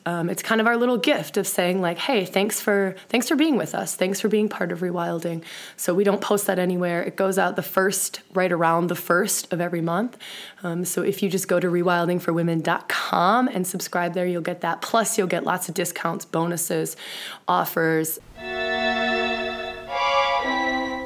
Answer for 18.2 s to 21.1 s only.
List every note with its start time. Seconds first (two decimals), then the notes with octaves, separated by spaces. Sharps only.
18.38 A#3 F#4 E5 E6 A6
19.90 C#5 F5 G#5 B5 D6
20.43 C4 E4 B6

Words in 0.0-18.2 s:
Um, it's kind of our little gift of saying like, "Hey, thanks for thanks for being with us. Thanks for being part of Rewilding." So we don't post that anywhere. It goes out the first, right around the first of every month. Um, so if you just go to rewildingforwomen.com and subscribe there, you'll get that. Plus, you'll get lots of discounts, bonuses, offers,